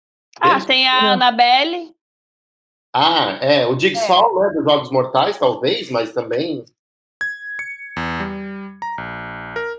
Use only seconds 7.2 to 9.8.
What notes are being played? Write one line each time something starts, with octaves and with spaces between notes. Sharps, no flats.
G#6
C#7
E2
G3
A#5
A#1
A#4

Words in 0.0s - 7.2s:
Ah, tem a Annabelle. Ah, é, o Jigsaw, né, dos Jogos Mortais, talvez, mas também...